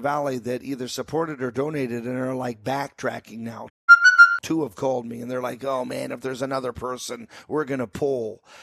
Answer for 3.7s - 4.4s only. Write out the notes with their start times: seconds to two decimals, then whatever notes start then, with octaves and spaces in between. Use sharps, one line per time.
3.88 F6
4.03 F#6
4.18 F6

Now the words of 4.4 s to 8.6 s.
Two have called me and they're like, "Oh man, if there's another person, we're gonna pull."